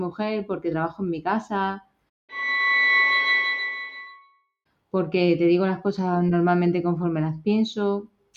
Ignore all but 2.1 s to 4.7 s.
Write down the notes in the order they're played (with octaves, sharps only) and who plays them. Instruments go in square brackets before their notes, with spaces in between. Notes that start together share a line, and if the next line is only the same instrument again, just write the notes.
[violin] C#6 B6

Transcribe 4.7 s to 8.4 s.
porque te digo las cosas normalmente conforme las pienso,